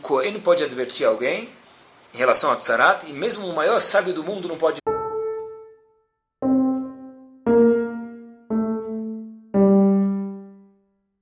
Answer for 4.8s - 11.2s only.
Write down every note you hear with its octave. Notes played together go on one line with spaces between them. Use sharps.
A4
C4
A#3
A3
G3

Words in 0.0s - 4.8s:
Cohen pode advertir alguém em relação a Tzarat, e mesmo o maior sábio do mundo não pode